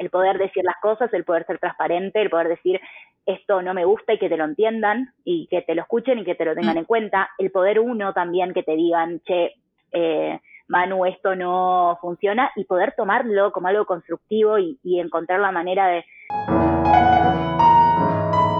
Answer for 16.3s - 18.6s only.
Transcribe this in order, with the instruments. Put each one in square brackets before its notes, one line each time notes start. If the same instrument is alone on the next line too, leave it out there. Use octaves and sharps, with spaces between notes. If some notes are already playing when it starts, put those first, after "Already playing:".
Already playing: [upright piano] G#5
E2 C#3 E3 A#3 E4
G#5
F#5
F#5
C#3 E3 B3 E4
A#5
G#2 E3 G#3 C#4 E4
B5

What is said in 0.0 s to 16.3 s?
El poder decir las cosas, el poder ser transparente, el poder decir esto no me gusta y que te lo entiendan y que te lo escuchen y que te lo tengan mm. en cuenta. El poder uno también que te digan, che, eh, Manu, esto no funciona y poder tomarlo como algo constructivo y, encontrar la manera de,